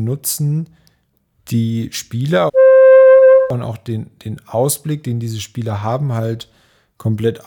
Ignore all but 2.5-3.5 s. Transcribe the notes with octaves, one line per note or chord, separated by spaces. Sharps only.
C5